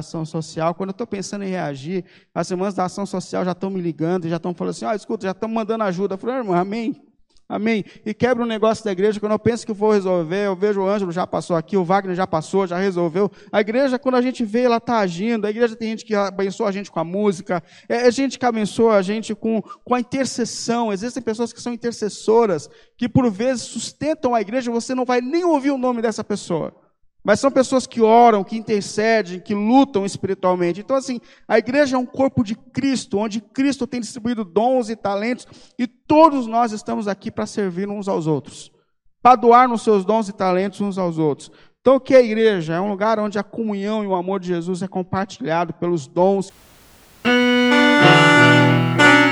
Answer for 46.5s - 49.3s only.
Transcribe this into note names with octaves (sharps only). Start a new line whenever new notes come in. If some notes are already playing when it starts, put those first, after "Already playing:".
B3
D4
D3 E3 F#3
B2 E3
F#3 C#4 D4